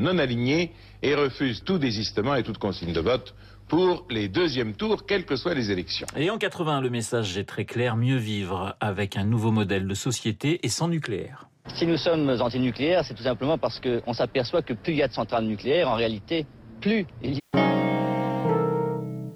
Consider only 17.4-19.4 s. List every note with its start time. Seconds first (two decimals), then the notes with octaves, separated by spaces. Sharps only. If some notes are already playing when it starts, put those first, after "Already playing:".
17.54 C2 F#3 A#3 C4 C#4 D#4 G#4
18.45 E3 A4 A#4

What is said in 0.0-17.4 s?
non aligné et refuse tout désistement et toute consigne de vote pour les deuxièmes tours, quelles que soient les élections. Et en 80, le message est très clair, mieux vivre avec un nouveau modèle de société et sans nucléaire. Si nous sommes anti-nucléaires, c'est tout simplement parce qu'on s'aperçoit que plus il y a de centrales nucléaires, en réalité, plus il